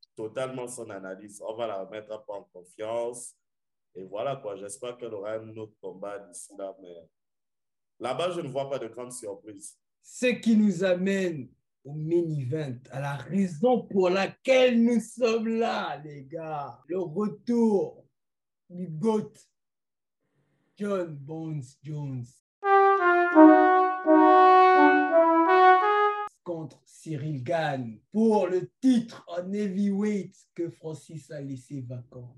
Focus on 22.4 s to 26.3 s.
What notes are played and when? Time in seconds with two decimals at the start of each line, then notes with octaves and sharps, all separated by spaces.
22.64 G4
22.99 F4
23.35 D#4 F#4
24.05 D#4 F#4
24.76 D4
25.11 E4
25.47 F#4
25.82 G#4